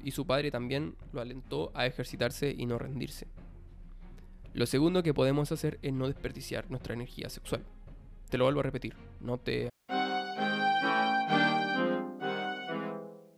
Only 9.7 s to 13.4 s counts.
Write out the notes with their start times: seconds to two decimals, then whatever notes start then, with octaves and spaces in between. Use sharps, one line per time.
9.90 D#3 G3 C4 F#5
10.37 D#3 G#3 C4 G5
10.83 E3 A3 C#4
11.29 D#3 G3 A#3 D4 G5
11.76 F3 G#3 C4
12.21 D#3 G3 C4 F#5
12.67 E3 G#3 C4